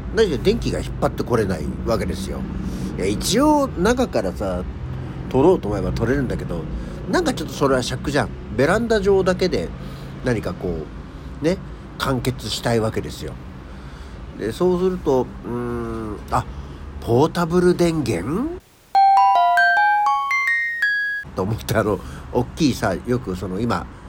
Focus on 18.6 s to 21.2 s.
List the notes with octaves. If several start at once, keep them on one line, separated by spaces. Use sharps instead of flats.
G5
B5
F5
G6
G#5
C#6
C7
A#6
G#6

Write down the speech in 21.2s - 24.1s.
と思ってあの、大きいさ、よくその今、